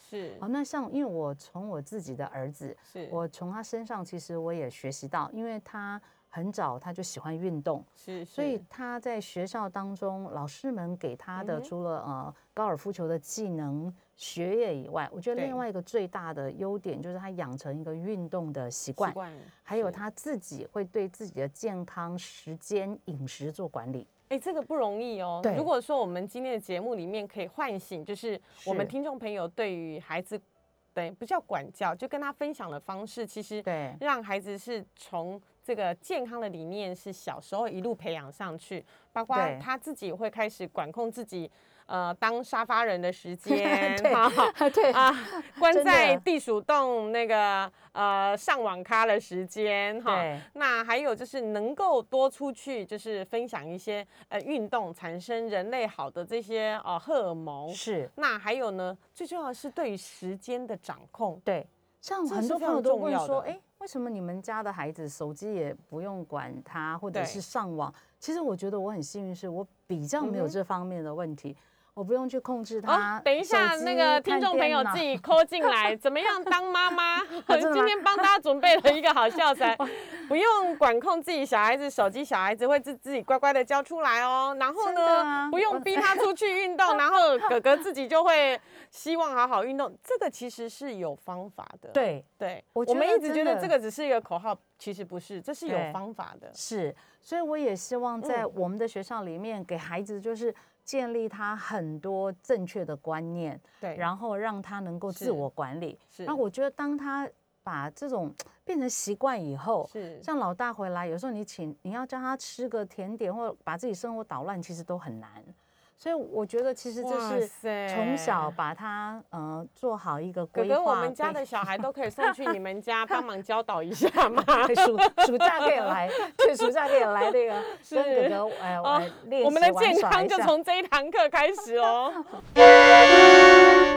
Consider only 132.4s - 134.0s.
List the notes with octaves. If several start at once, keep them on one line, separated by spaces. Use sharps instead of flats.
D4 B4 C#5 F5
F4 F#4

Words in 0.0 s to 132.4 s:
是好，那像因为我从我自己的儿子，是，我从他身上其实我也学习到，因为他很早他就喜欢运动，是，所以他在学校当中，老师们给他的除了呃高尔夫球的技能、学业以外，我觉得另外一个最大的优点就是他养成一个运动的习惯习，惯，还有他自己会对自己的健康、时间、饮食做管理。哎、这个不容易哦。如果说我们今天的节目里面可以唤醒，就是。我们听众朋友对于孩子，对，不叫管教，就跟他分享的方式，其实对。让孩子是从这个健康的理念是小时候一路培养上去，包括他自己会开始管控自己，呃，当沙发人的时间， 对哈 对啊，关在地鼠洞那个呃上网咖的时间哈对。那还有就是能够多出去，就是分享一些呃运动产生人类好的这些呃荷尔蒙。是那还有呢，最重要的是对于时间的掌控。对，像这很多朋友都重要问说，哎，为什么你们家的孩子手机也不用管他，或者是上网？其实我觉得我很幸运，是我比较没有这方面的问题。我不用去控制他、哦。等一下，那个听众朋友自己扣进来， 怎么样当妈妈？今天帮大家准备了一个好教材，不用管控自己小孩子手机，小孩子会自自己乖乖的交出来哦。然后呢，不用逼他出去运动，然后哥哥自己就会希望好好运动。这个其实是有方法的。对对，我们一直觉得这个只是一个口号，其实不是，这是有方法的。是，所以我也希望在我们的学校里面给孩子就是。建立他很多正确的观念，对，然后让他能够自我管理。是，那我觉得当他把这种 变成习惯以后，是，像老大回来，有时候你请你要叫他吃个甜点，或把自己生活捣乱，其实都很难。所以我觉得其实就是从小把他呃做好一个规划。哥哥，我们家的小孩都可以送去你们家 帮忙教导一下吗？暑暑假可以来，对，暑假可以来那个 跟哥哥哎练习我们的健康就从这一堂课开始哦。